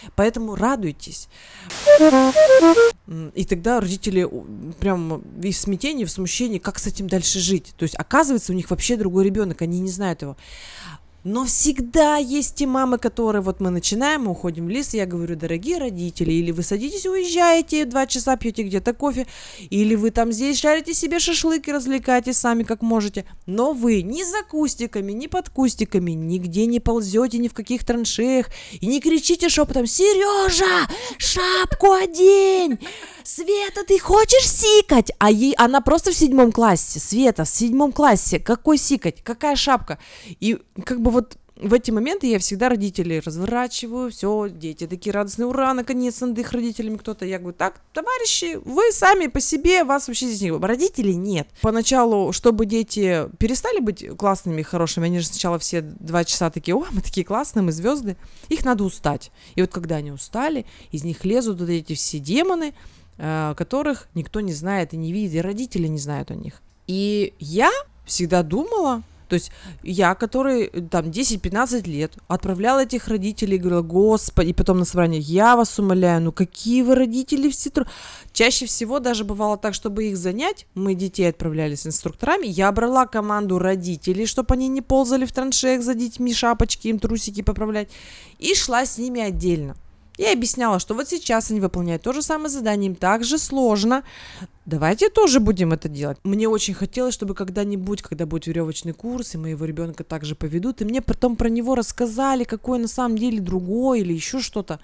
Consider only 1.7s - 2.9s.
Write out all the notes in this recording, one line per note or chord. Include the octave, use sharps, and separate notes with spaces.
D5
D#4
C4
D#5
C5
E4
A#4